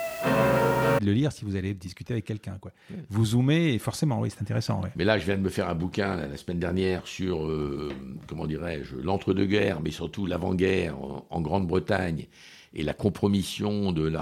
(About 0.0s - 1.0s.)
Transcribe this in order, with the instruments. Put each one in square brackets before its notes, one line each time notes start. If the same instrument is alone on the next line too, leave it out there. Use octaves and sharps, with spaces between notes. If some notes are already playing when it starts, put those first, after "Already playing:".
Already playing: [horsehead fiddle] E5
[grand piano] C#2 C3 D#3 F#3 A3 [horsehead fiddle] C5
[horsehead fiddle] A#4
[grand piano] C3 D#3 F#3 A3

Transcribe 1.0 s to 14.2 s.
de le lire si vous allez discuter avec quelqu'un. Quoi. Vous zoomez et forcément, oui, c'est intéressant. Mais là, je viens de me faire un bouquin la semaine dernière sur, euh, comment dirais-je, l'entre-deux-guerres, mais surtout l'avant-guerre en, Grande-Bretagne et la compromission de la